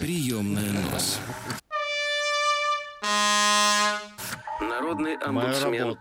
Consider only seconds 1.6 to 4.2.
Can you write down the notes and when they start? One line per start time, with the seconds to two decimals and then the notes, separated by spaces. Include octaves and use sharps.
1.73 D5
3.03 G#3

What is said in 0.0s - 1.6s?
Приемная нос.